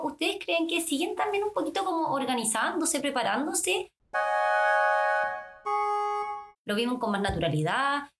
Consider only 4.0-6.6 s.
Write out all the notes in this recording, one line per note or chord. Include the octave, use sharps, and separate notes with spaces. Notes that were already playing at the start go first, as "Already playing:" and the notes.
C#5 D#5 F#5 G#5
G#4 C#6